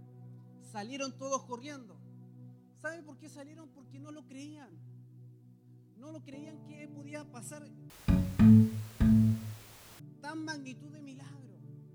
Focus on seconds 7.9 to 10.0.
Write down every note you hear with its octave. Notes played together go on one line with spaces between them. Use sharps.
F#2
A2
A2